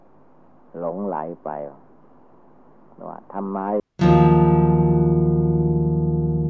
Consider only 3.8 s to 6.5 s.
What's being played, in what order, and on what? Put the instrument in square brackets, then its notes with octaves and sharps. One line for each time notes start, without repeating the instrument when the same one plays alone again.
[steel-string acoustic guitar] D#2 F3 F#3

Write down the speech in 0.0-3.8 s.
หลงไหลไปว่าทำไม